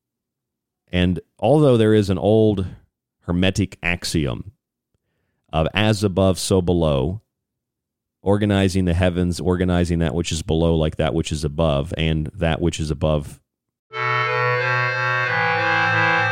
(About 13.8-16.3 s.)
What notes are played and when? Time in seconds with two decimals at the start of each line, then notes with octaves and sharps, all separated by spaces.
13.93 B2 A4
14.25 B2 B4
14.58 B2 C5
14.91 B2
15.23 A2 E3 B4
15.56 A2 E3 C5
15.89 A2 E3